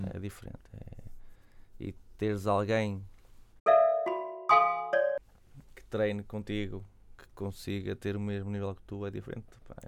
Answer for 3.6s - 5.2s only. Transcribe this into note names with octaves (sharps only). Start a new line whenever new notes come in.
A4 A#4 D5 E5 F5
F#4 B5
A4 F5 G#5 C6 D#6
C#5 D5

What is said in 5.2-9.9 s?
que treine contigo, que consiga ter o mesmo nível que tu, é diferente. pá.